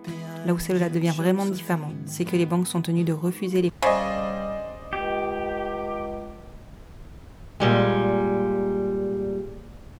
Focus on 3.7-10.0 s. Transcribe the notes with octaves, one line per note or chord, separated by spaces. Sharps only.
C#3 G3 C5 D5 D#5
C#2 G4
A#2 G3 G#3